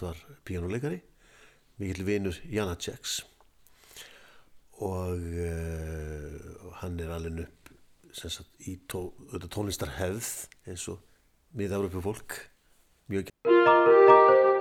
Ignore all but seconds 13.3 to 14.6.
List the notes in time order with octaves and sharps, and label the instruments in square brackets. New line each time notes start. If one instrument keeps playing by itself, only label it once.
[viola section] F4 [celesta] A#4
[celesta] D#5 A#5 D6
[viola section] G4 [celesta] A#4
[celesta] D#5 A#5 D6
C5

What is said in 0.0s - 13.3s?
var píjónuleikari, mikil vinur Janaceks og hann er alin upp sagt, í tó, tónlistarhefð eins og miða-Európa fólk mjög